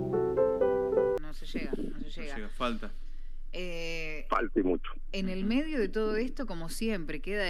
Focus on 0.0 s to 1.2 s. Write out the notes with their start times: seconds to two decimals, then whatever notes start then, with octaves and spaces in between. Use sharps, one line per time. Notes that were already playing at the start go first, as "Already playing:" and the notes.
Already playing: C2 C3 F#3
0.13 F#4 A4
0.37 A4 C5
0.61 G4 B4
0.92 A4
0.97 G4 B4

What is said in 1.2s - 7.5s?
no, se llega, no se llega. falta. Eh, falte mucho. En el medio de todo esto, como siempre, queda